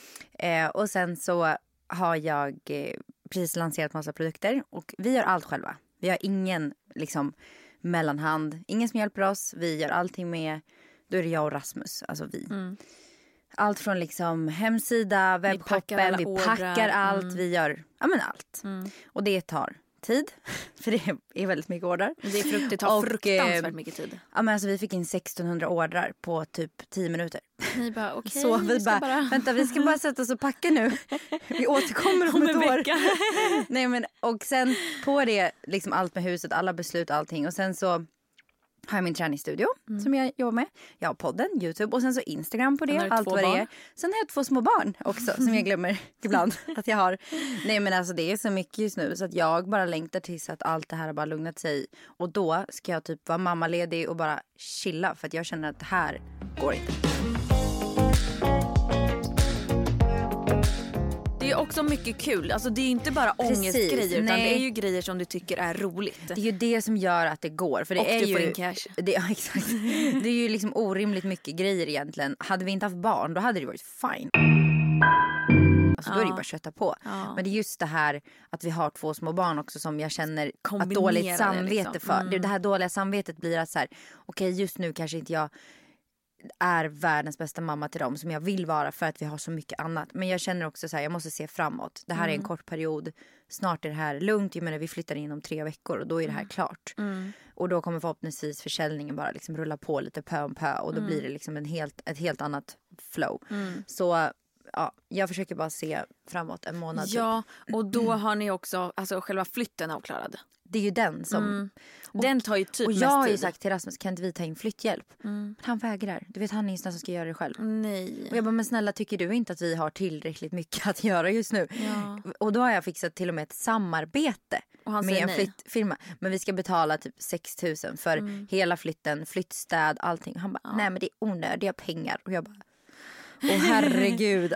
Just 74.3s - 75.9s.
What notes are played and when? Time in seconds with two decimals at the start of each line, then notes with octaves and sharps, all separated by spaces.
74.34 D#2 D#7
75.01 B5 G6
75.48 F#1 F#2 D#3 D7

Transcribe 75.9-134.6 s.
Alltså, Då är det ju bara att kötta på. Ja. Men det är just det här att vi har två små barn också som jag känner att dåligt det, samvete liksom. för. Det, det här dåliga samvetet blir att så här, okej just nu kanske inte jag är världens bästa mamma till dem som jag vill vara för att vi har så mycket annat. Men jag känner också så här, jag måste se framåt. Det här är en kort period. Snart är det här lugnt. Jag menar vi flyttar in om tre veckor och då är det här klart. Och då kommer förhoppningsvis försäljningen bara liksom rulla på lite pö om pö och då blir det liksom en helt, ett helt annat flow. Så ja, jag försöker bara se framåt en månad. typ. Ja, och då har ni också alltså, själva flytten avklarad. Det är ju den som... Den tar ju typ Och mest jag har ju tid. sagt till Rasmus, kan inte vi ta in flytthjälp? Men han vägrar. Du vet han är ju som ska göra det själv. Nej. Och jag bara, men snälla tycker du inte att vi har tillräckligt mycket att göra just nu? Och då har jag fixat till och med ett samarbete Och med en flyttfirma. Men vi ska betala typ 6 000 för Mm. hela flytten, flyttstäd, allting. Han bara, nej men det är onödiga pengar. Och jag bara, åh herregud.